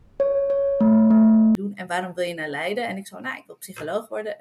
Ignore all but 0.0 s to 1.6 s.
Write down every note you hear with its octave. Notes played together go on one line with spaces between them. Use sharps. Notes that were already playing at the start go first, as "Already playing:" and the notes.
C#5
C#5
A3
A3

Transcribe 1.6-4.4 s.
doen en waarom wil je naar Leiden? En ik zo, nou, ik wil psycholoog worden.